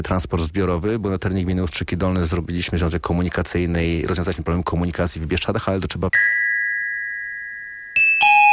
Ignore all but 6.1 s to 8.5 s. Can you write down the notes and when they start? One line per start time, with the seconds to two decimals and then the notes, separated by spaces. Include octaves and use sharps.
6.13 G#6 A#6 B6
7.96 E7
8.23 G#5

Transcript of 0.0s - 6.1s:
transport zbiorowy, bo na terenie gminy Ustrzyki Dolne zrobiliśmy związek komunikacyjny i rozwiązaliśmy problem komunikacji w Bieszczadach, ale to trzeba